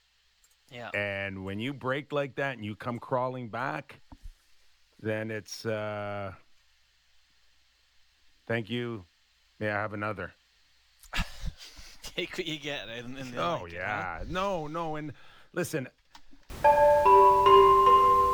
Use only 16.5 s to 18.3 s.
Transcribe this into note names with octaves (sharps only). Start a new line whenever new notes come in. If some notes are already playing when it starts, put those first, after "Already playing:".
D5 A5
G4 B5
G4 C6
B4 C6